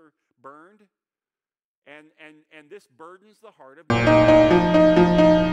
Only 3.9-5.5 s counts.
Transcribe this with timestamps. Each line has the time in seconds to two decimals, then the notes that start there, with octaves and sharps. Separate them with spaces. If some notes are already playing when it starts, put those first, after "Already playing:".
Already playing: A#2 G6
4.07 D#4
4.28 D#4
4.51 F3
4.74 D#4
4.96 F3
5.18 D#4